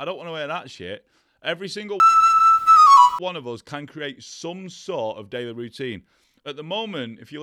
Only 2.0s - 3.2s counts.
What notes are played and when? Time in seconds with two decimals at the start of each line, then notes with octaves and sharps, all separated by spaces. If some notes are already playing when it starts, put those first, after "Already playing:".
Already playing: E6
2.67 E6
2.77 D#6
2.87 C#6
2.97 B5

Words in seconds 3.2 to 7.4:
one of us can create some sort of daily routine. At the moment, if you're